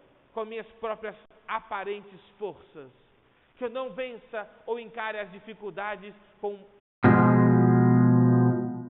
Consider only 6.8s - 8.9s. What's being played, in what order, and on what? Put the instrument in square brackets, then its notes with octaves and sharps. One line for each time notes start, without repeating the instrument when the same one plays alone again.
[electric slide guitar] B2 F3 G#3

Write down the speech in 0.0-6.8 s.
com minhas próprias aparentes forças. Que eu não vença ou encare as dificuldades com